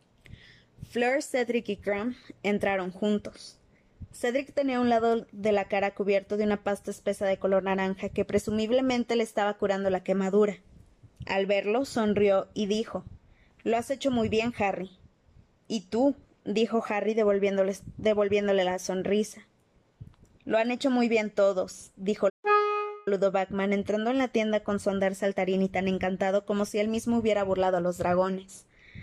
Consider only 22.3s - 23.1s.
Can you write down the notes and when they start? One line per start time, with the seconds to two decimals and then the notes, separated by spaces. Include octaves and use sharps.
22.47 G#4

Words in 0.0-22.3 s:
Fleur, Cedric y Crumb entraron juntos. Cedric tenía un lado de la cara cubierto de una pasta espesa de color naranja que presumiblemente le estaba curando la quemadura. Al verlo, sonrió y dijo Lo has hecho muy bien, Harry. Y tú, dijo Harry devolviéndole la sonrisa. Lo han hecho muy bien todos, dijo